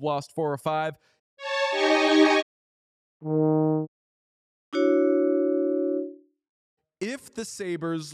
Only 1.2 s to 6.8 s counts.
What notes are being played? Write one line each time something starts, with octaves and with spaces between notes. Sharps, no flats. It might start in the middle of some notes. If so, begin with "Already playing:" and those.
C#5 A5
D#4 G4 D#5 G#5 C#6
D#3
D4 E4 F#4 C#5